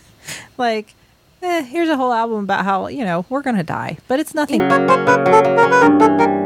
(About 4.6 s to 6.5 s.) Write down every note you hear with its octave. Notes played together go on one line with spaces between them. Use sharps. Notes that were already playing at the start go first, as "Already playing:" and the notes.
Already playing: C#3 F#3
A#3 C#5
C#4 C5
C#3 B4
F#3
A4
A#3
A#4
C#4
B4
G2 A#4
E3 A4
G3 A#4